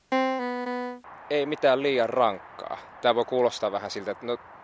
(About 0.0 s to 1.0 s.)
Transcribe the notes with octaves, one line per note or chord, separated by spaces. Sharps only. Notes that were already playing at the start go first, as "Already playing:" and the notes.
C4
B3
B3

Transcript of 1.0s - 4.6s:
ei mitään liian rankkaa. Tämä voi kuulostaa vähän siltä, että no,